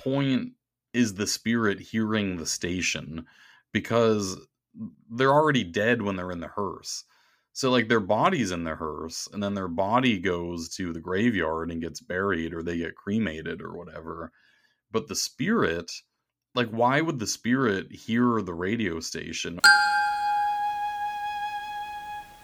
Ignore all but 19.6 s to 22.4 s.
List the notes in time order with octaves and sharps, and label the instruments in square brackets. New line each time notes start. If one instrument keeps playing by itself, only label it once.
[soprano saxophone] G#5 [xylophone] F6 G6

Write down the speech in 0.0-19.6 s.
point is the spirit hearing the station because they're already dead when they're in the hearse. So like their body's in the hearse, and then their body goes to the graveyard and gets buried, or they get cremated or whatever. But the spirit, like, why would the spirit hear the radio station?